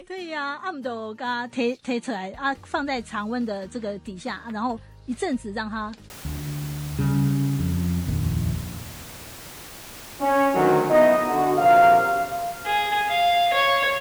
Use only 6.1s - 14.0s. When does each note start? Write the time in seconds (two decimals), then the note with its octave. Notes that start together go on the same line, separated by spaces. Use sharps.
6.25 D2
6.99 C#3 G3
7.60 F2
8.07 F1 A#1 D#2
10.21 C#4
10.54 D2 D#3 F#3
10.90 B3 D#4 E4 D#5
11.27 D3 F#4
11.58 A#1 C3 F#3 A#3 F5
12.66 G#4
13.08 F5
13.53 C#5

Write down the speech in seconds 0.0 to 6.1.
对呀、啊，阿姆都给它推推出来啊，放在常温的这个底下，然后一阵子让它。